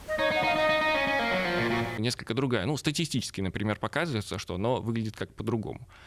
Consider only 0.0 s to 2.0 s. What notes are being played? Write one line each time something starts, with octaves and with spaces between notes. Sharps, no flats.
D#5
D#4 C#5
D#4
F#5
D#4 F5
D#4 D#5
D#4
D#4
C#4
C#4
A#3
F#3
F3
A#2
A#2 F#4